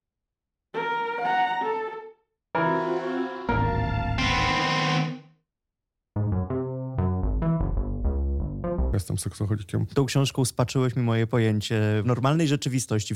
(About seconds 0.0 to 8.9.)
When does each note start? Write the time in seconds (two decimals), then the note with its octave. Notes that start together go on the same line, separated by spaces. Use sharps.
0.74 A#4
1.21 F#5 A#5
1.62 A4
2.55 E3 C4 F4 F#4 A#4
3.49 D1 G#1 A#3 A#4 F5 A5
4.19 D#3 B3 C4
6.16 G#2
6.32 F#2
6.50 C3
6.98 F#2
7.23 G#1
7.42 E3
7.60 F#1
7.77 G1
8.05 C#2
8.40 G1
8.64 F3
8.78 C2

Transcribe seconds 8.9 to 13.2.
jestem seksoholikiem. Tą książką spaczyłeś mi moje pojęcie w normalnej rzeczywistości.